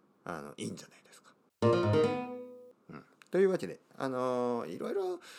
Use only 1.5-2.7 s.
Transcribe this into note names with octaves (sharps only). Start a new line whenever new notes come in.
A#2
F3
G#2
D#3
B3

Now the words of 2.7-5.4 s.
うん、というわけであのいろいろ